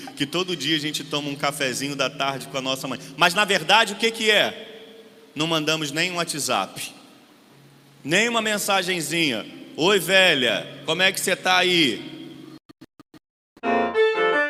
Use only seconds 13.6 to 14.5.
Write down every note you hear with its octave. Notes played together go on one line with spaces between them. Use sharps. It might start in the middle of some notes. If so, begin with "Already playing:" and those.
F2 A2 G#3 A#3 C4
A4
F3 G3 D4 A4
D4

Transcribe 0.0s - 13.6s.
que todo dia a gente toma um cafezinho da tarde com a nossa mãe. Mas na verdade, o que que é? não mandamos nem um WhatsApp, nem uma mensagenzinha. Oi, velha, como é que você está aí?